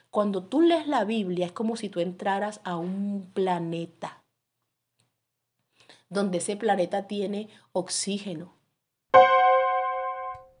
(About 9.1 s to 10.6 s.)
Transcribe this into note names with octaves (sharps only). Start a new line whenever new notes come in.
C5 F#5